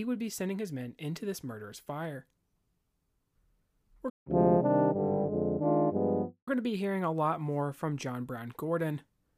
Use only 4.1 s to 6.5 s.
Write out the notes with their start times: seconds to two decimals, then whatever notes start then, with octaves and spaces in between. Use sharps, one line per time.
4.27 D2 C3 F3 G#3
4.60 C3 D#3 G3 D4
4.93 G#1 G2 D3 G3
5.25 F2 D3 G#3
5.58 D#3 G#3 D4 F4
5.90 G2 F3 G#3 B3